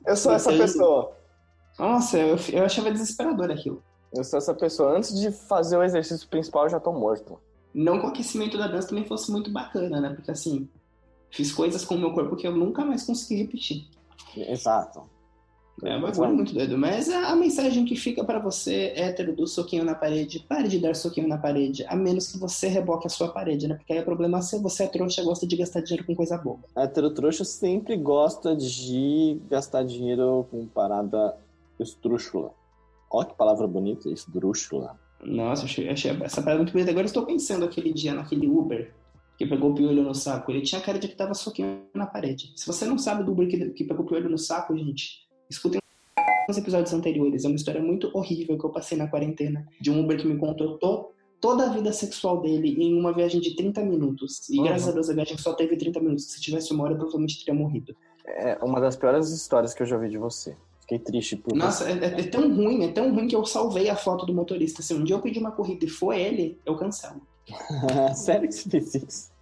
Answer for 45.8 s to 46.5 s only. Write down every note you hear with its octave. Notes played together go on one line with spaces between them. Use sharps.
G#5
F#5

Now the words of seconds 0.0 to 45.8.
Eu sou essa pessoa. Nossa, eu, eu achava desesperador aquilo. Eu sou essa pessoa. Antes de fazer o exercício principal, eu já tô morto. Não que o aquecimento da dança também fosse muito bacana, né? Porque, assim, fiz coisas com o meu corpo que eu nunca mais consegui repetir. Exato. É um bagulho muito doido. Mas a, a mensagem que fica pra você, hétero do soquinho na parede, pare de dar soquinho na parede, a menos que você reboque a sua parede, né? Porque aí o problema é se você é trouxa gosta de gastar dinheiro com coisa boba. Hétero trouxa sempre gosta de gastar dinheiro com parada esdrúxula. Ó que palavra bonita, esdrúxula. Nossa, achei, achei essa parada muito bonita. Agora eu estou pensando aquele dia naquele Uber que pegou o piolho no saco. Ele tinha cara de que tava soquinho na parede. Se você não sabe do Uber que, que pegou o piolho no saco, gente, escutem